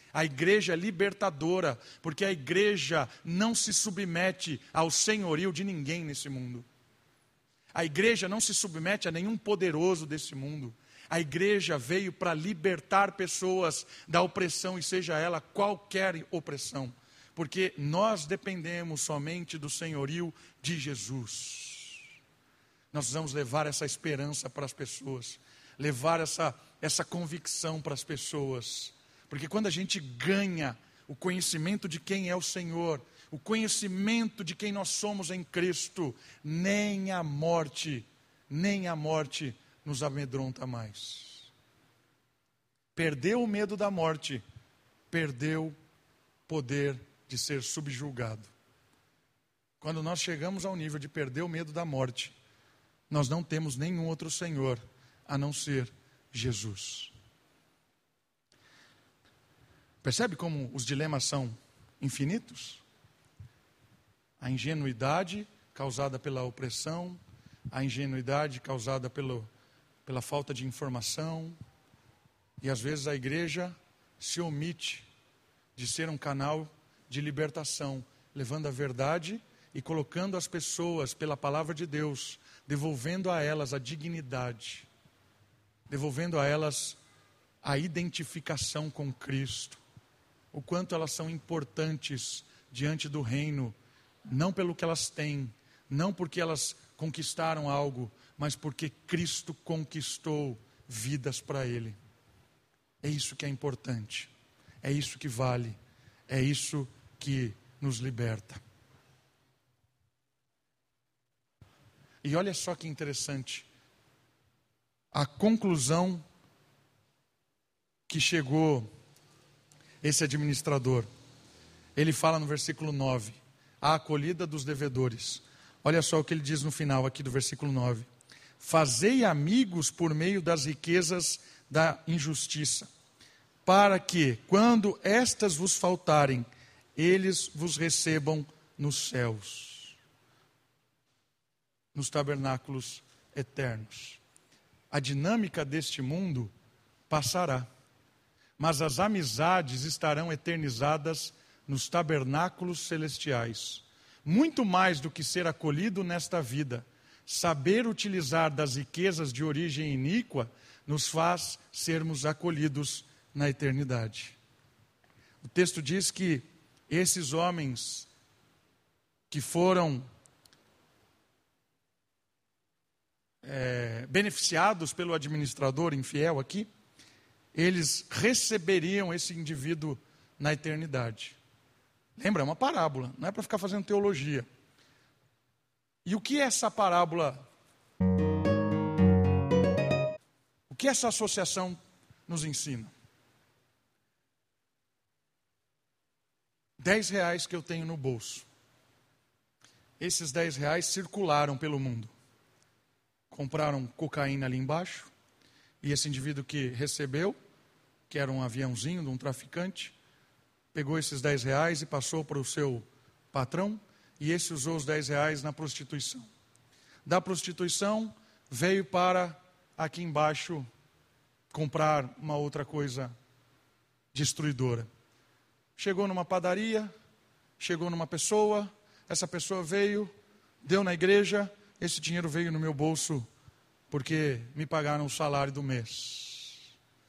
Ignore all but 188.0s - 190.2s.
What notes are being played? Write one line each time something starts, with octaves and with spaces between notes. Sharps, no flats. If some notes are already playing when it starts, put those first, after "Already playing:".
Already playing: F#2
D#3
G#2 C#5
D#3
F#2
C#3
F#2 B4
C#5
C#3 D#5
D#5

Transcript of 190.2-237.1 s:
o que essa associação nos ensina? Dez reais que eu tenho no bolso. Esses dez reais circularam pelo mundo. Compraram cocaína ali embaixo, e esse indivíduo que recebeu, que era um aviãozinho de um traficante, pegou esses 10 reais e passou para o seu patrão, e esse usou os 10 reais na prostituição. Da prostituição, veio para aqui embaixo comprar uma outra coisa destruidora. Chegou numa padaria, chegou numa pessoa, essa pessoa veio, deu na igreja, esse dinheiro veio no meu bolso porque me pagaram o salário do mês.